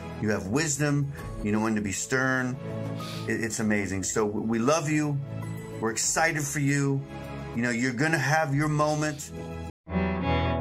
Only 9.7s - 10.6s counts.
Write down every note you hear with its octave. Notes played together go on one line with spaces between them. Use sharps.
E2 F#3 G3
E2 B2 C#4